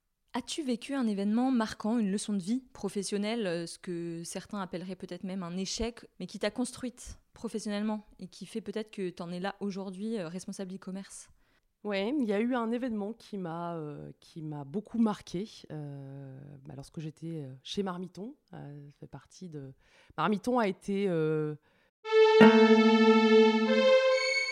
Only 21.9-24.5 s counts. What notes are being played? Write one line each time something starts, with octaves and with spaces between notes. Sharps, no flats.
A4
A3 A#3
C5
C#7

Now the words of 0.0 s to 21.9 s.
As-tu vécu un événement marquant, une leçon de vie professionnelle, ce que certains appelleraient peut-être même un échec, mais qui t'a construite professionnellement et qui fait peut-être que tu en es là aujourd'hui, responsable e-commerce? Ouais, il y a eu un événement qui m'a euh, qui m'a beaucoup marqué euh, bah, lorsque j'étais euh, chez Marmiton. Fait partie de Marmiton a été